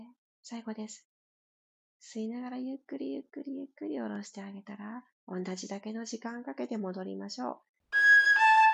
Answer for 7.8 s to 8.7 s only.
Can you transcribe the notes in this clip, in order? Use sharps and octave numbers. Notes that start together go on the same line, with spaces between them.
G#6
A5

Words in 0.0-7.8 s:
最後です。吸いながらゆっくりゆっくりゆっくり下ろしてあげたら、同じだけの時間かけて戻りましょう。